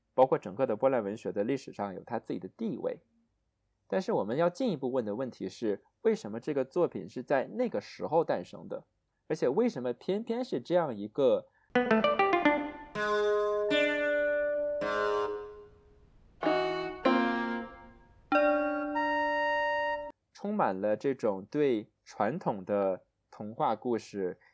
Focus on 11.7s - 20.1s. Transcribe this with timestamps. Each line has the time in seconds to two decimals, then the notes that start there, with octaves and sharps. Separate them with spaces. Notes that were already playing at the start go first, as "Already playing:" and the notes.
11.75 B3
11.91 A3
12.04 D5
12.19 G4
12.33 F4
12.45 D4
12.95 G#3
13.70 D4
14.81 G#2
16.43 E3 D#4 F#4
17.05 A#3 C4 F4
18.32 C#4 D4 D5
18.95 A#5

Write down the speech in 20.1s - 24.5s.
充满了这种对？传统的童话故事，